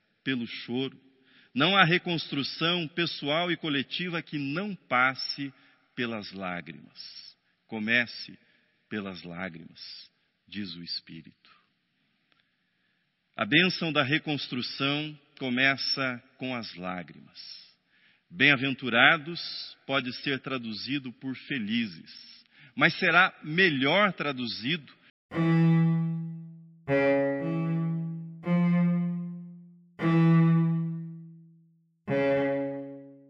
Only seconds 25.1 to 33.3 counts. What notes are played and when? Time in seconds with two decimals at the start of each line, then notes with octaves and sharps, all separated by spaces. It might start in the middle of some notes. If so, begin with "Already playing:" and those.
25.32 E3
26.88 C#3
27.40 E3
28.44 F3
29.99 E3
32.08 C#3